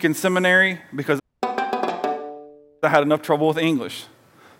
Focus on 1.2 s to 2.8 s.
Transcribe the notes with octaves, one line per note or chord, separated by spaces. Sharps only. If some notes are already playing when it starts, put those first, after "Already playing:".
B3
C4
B3
F#3
F3
D3